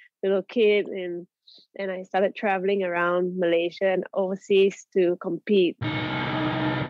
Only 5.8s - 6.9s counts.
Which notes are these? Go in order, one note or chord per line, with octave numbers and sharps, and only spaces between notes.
C2 D#4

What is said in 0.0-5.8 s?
little kid and and I started traveling around Malaysia and overseas to compete.